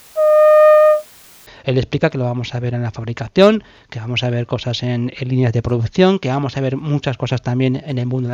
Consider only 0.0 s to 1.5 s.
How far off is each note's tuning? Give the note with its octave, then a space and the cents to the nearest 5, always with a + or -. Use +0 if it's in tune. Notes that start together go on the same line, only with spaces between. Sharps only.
D#5 -30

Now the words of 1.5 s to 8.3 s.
Él explica que lo vamos a ver en la fabricación, que vamos a ver cosas en, líneas de producción, que vamos a ver muchas cosas también en el mundo de